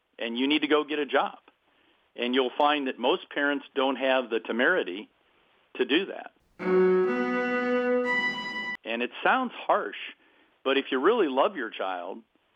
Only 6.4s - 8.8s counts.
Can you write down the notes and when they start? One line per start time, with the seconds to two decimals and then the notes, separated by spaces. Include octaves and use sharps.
6.59 F#3
7.06 B3
8.05 B5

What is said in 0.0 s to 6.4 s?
and you need to go get a job. And you'll find that most parents don't have the temerity to do that.